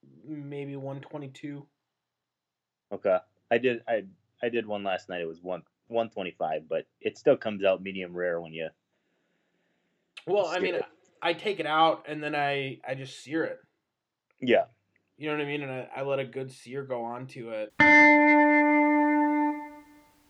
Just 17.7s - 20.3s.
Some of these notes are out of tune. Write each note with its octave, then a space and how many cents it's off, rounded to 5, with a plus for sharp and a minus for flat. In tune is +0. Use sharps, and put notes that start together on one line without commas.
D4 +20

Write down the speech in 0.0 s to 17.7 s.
maybe 122. Okay. I did I I did one last night. It was one one twenty five, but it still comes out medium rare when you. Well, I mean, it. I take it out and then I I just sear it. Yeah. You know what I mean? And I, I let a good sear go onto it.